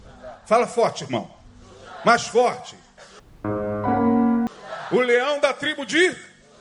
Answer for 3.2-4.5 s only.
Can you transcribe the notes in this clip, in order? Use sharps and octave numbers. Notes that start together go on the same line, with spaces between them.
G#2
A#3 C#4 F#5 B5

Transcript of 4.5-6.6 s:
O leão da tribo de